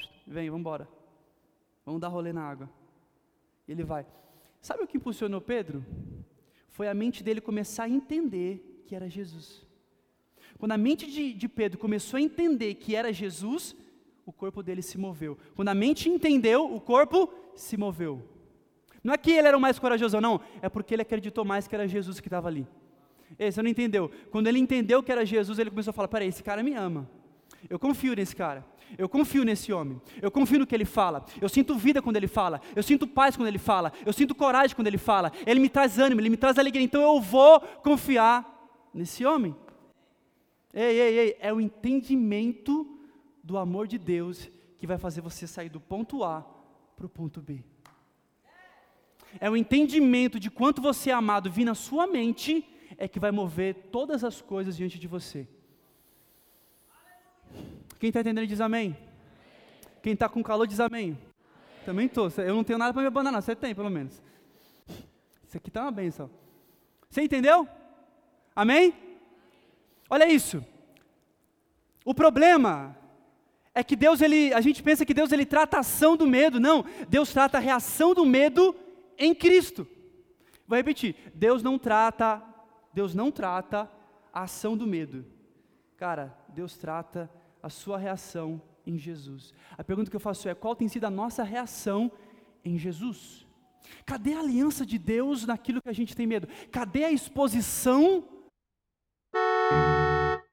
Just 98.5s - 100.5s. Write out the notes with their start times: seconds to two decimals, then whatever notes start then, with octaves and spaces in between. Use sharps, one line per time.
99.34 F#4 A4
99.71 D#2 D3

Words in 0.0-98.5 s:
Vem, vamos embora. Vamos dar rolê na água. E ele vai. Sabe o que impulsionou Pedro? Foi a mente dele começar a entender que era Jesus. Quando a mente de, de Pedro começou a entender que era Jesus, o corpo dele se moveu. Quando a mente entendeu, o corpo se moveu. Não é que ele era o mais corajoso, não, é porque ele acreditou mais que era Jesus que estava ali. Ei, você não entendeu? Quando ele entendeu que era Jesus, ele começou a falar: peraí, esse cara me ama. Eu confio nesse cara. Eu confio nesse homem. Eu confio no que ele fala. Eu sinto vida quando ele fala. Eu sinto paz quando ele fala. Eu sinto coragem quando ele fala. Ele me traz ânimo, ele me traz alegria. Então eu vou confiar nesse homem. Ei, ei, ei, é o entendimento do amor de Deus que vai fazer você sair do ponto A para o ponto B. É o entendimento de quanto você é amado vir na sua mente é que vai mover todas as coisas diante de você. Quem está entendendo diz amém. Quem está com calor diz amém. Também estou. Eu não tenho nada para me abandonar, você tem pelo menos. Isso aqui está uma benção. Você entendeu? Amém? Olha isso. O problema é que Deus, ele, a gente pensa que Deus ele trata a ação do medo. Não, Deus trata a reação do medo em Cristo. Vou repetir. Deus não trata, Deus não trata a ação do medo. Cara, Deus trata a sua reação em Jesus. A pergunta que eu faço é: qual tem sido a nossa reação em Jesus? Cadê a aliança de Deus naquilo que a gente tem medo? Cadê a exposição